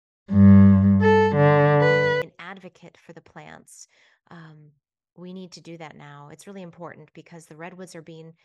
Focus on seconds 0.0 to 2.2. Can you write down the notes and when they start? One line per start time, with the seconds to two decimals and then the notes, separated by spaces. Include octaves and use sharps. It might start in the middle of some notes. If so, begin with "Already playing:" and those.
0.31 G2
1.02 A4
1.36 D3
1.81 B4